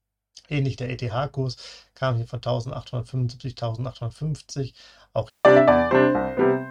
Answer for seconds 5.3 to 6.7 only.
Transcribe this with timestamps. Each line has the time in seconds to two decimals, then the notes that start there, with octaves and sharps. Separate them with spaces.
5.45 C3 G3 D4 D5
5.56 E5
5.68 E2 D5
5.91 C3 G3 D4 C5
6.15 C2
6.37 C3 G3 B3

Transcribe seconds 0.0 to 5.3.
Ähnlich der ETH-Kurs kam hier von 1875, 1850. Auch